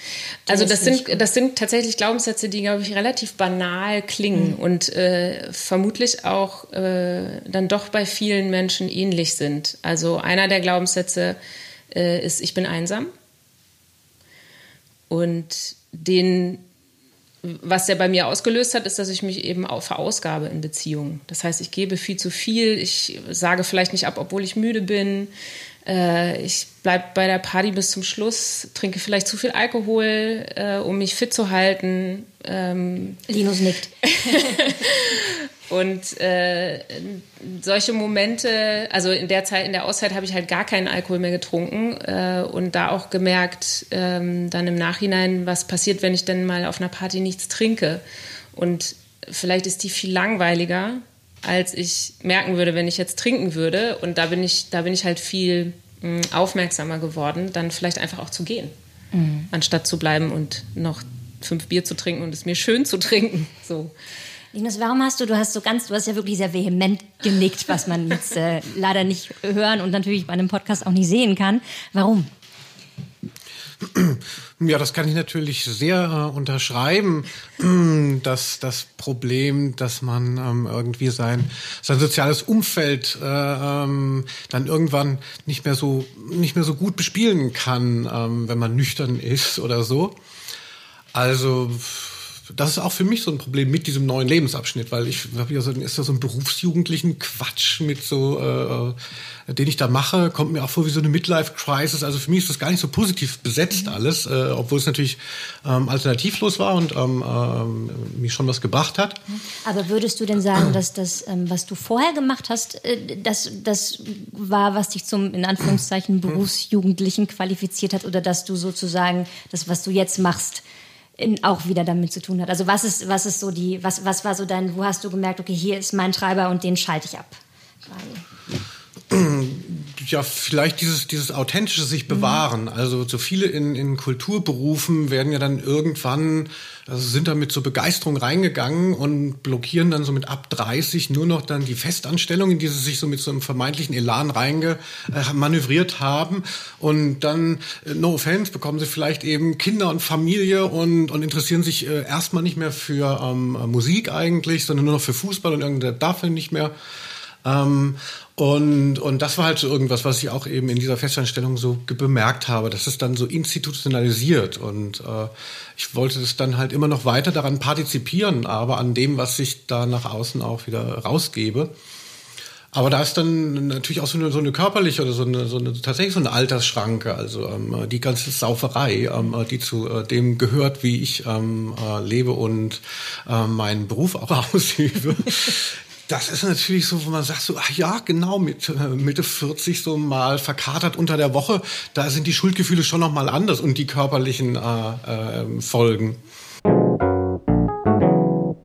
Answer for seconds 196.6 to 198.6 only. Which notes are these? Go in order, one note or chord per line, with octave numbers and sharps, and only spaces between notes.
B2 D3 F3 F#3 G#3
F#2 F#3 B4 F5
A#1 D3
G#4
G#2 A3 F#4
C#3 E3 F#3 B3